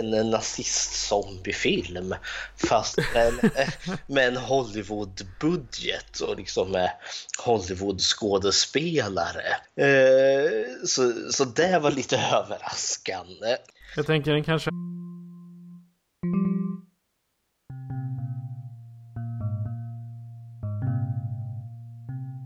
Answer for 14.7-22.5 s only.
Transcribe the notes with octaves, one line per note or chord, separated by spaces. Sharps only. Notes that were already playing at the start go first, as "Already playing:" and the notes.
Already playing: F3
F3
G3
F3
C3
C3
A#2
A#2
A#2
G#2
A#2
G#2
C3
A#2
C3